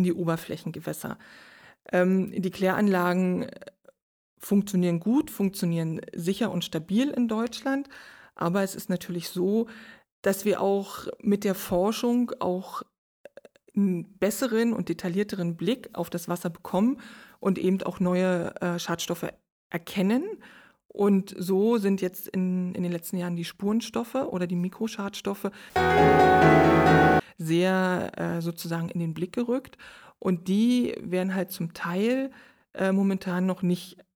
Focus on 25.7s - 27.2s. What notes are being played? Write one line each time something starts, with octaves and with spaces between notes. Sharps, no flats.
E2 F#4
G#4
D#3 A3 C#4 F#4
E2 F#4
D#3 A3 C#4 E4
E2 E4
D#3 A3 C#4 F#4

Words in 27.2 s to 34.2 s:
sehr äh, sozusagen in den Blick gerückt. Und die werden halt zum Teil äh, momentan noch nicht